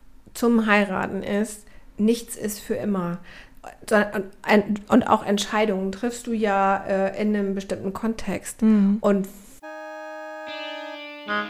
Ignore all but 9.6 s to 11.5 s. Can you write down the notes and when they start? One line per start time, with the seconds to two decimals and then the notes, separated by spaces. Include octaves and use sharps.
9.63 D#4 G#5
10.48 D4
11.28 G#3 C#4 D#4 F5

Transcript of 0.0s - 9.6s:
zum Heiraten ist, nichts ist für immer. Und auch Entscheidungen triffst du ja äh, in einem bestimmten Kontext. Mhm. Und